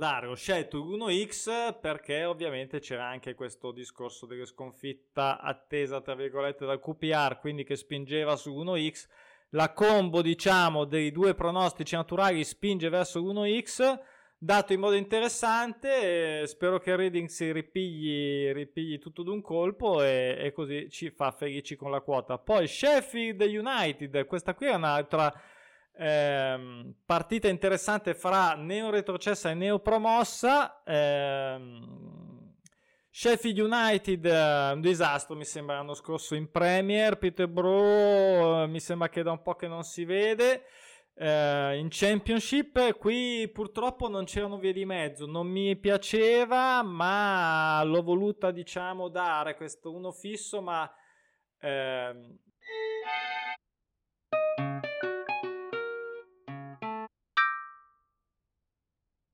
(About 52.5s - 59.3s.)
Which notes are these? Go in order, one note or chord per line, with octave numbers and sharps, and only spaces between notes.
A4 A#6 B6
F#5 A5 D#6 G6 C7 C#7
D#5
C#3
D5
F#4
G#5
F#4
A#4
C#3
A3
D6 E6 G6 A#6 D7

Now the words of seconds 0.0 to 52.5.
dare, ho scelto l'1x perché ovviamente c'era anche questo discorso della sconfitta attesa, tra virgolette, dal QPR, quindi che spingeva su 1x. La combo, diciamo, dei due pronostici naturali spinge verso l'1x dato in modo interessante. spero che Reading si ripigli, ripigli tutto d'un colpo e, e, così ci fa felici con la quota. Poi Sheffield United, questa qui è un'altra ehm, partita interessante fra neo retrocessa e neo promossa. Ehm, Sheffield United, un disastro mi sembra l'anno scorso in Premier. Peterborough mi sembra che da un po' che non si vede. Uh, in Championship qui purtroppo non c'erano vie di mezzo, non mi piaceva, ma l'ho voluta diciamo dare questo uno fisso, ma uh,